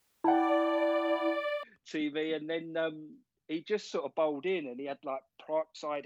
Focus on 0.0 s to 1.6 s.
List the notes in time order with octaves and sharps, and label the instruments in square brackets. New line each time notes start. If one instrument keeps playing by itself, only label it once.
[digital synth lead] E4 [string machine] D5 [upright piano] F#5 G5 A5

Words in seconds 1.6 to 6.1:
TV, and then um, he just sort of bowled in, and he had like peroxide